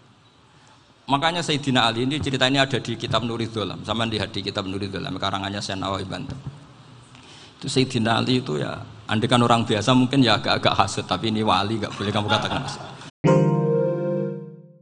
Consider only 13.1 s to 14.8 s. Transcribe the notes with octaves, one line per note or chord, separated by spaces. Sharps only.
D3 E3 G3 F4 A#4 C5